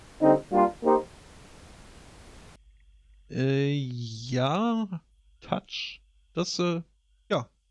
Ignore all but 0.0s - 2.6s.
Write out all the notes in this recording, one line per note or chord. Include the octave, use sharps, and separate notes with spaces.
D3 G3 C4 D#4
G3 A#3 D4 F4
A#3 D#4 G4 C5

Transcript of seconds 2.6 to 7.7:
Äh, ja, Touch. Das, äh, ja,